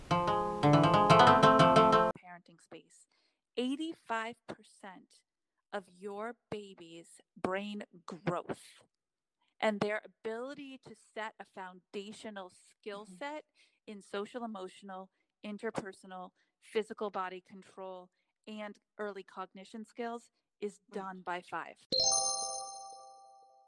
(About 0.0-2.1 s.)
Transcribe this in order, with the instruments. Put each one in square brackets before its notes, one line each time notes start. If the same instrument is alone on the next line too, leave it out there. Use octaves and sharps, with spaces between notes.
[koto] F3
G#3
D3
E3
F3
G#3
F3 A3
B3
A3 C4
A3 C4
F3 A3
F3 A3
A3 C4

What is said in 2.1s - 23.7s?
parenting space. 85% of your baby's brain growth and their ability to set a foundational skill mm-hmm. set in social emotional, interpersonal, physical body control, and early cognition skills is done by five.